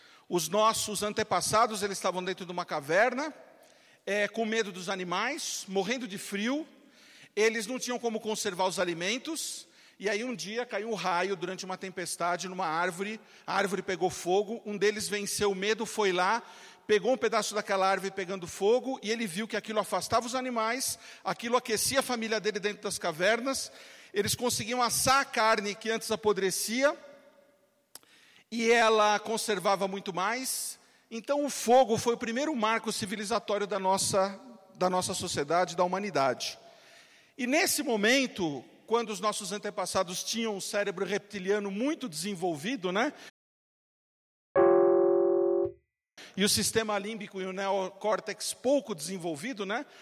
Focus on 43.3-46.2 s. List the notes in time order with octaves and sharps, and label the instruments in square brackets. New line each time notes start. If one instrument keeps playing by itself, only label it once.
[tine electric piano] F4 G4 C#5